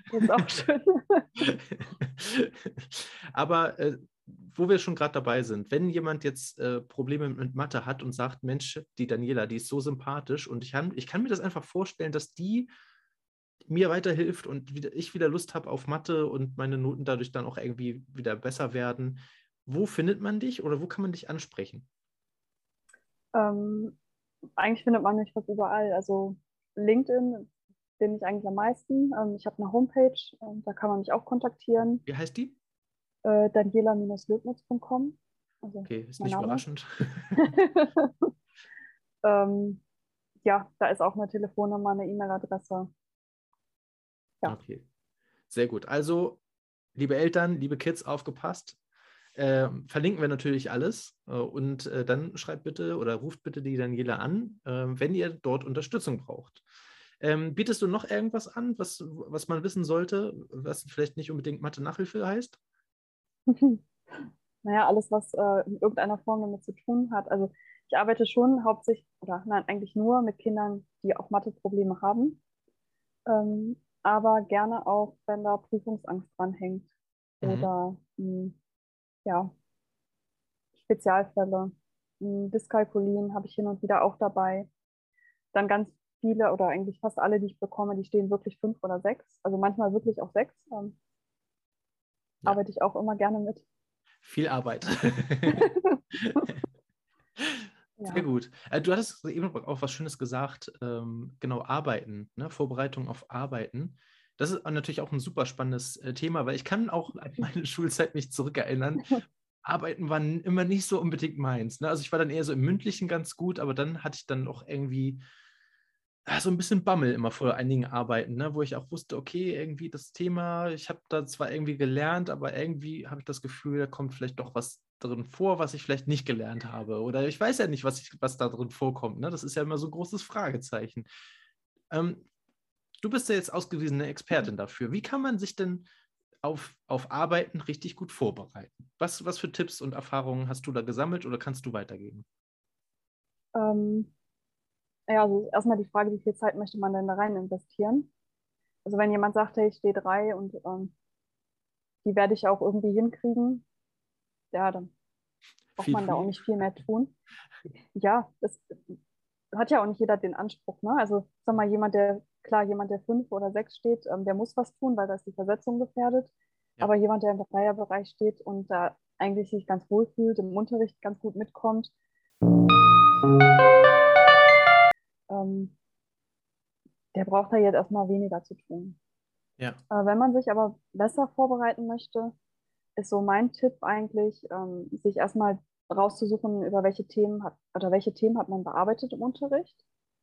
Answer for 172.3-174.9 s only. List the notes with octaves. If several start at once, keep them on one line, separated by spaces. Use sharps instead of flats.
A#1
D#6
C#3
F#5
C5
D5
F#5
D5
C7
F5